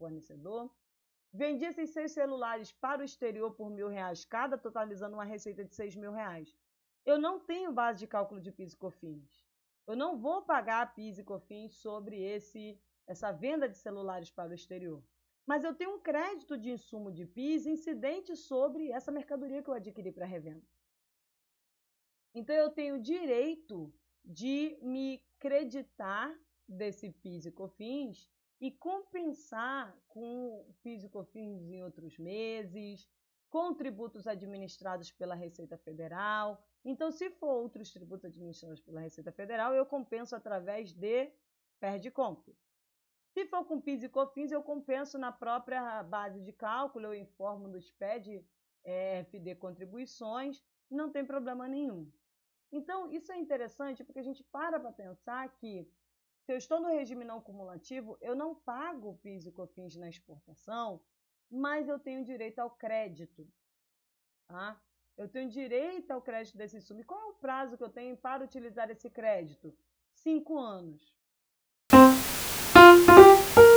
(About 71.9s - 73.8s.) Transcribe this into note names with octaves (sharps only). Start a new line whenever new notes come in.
C4
F4
F4
G4
A#4